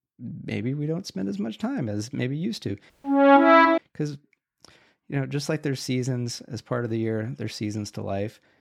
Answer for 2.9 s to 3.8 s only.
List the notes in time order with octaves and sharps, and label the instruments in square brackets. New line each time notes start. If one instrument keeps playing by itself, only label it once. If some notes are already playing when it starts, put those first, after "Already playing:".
[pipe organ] C#4
E4